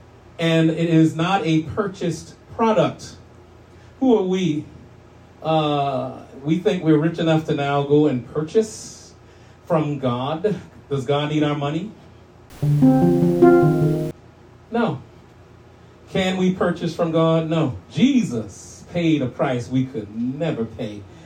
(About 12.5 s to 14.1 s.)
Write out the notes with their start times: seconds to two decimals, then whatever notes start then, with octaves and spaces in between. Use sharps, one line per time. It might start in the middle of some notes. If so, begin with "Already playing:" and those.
12.63 D3
12.82 C4
13.02 F3
13.22 F3
13.42 C4 F4
13.63 D#3
13.82 D#3